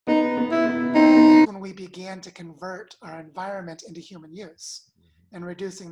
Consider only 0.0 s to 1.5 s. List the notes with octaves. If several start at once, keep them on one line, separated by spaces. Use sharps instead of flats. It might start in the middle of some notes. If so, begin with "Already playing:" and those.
B3 D#4
B3
E4
B3
C4 D#4
B3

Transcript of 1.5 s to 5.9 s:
when we began to convert our environment into human use mm-hmm. And reducing